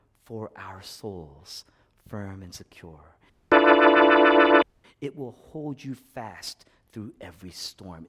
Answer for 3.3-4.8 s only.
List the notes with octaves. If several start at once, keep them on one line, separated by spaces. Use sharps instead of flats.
D4 E4 F4 A4 B4 D5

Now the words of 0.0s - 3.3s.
for our souls, firm and secure.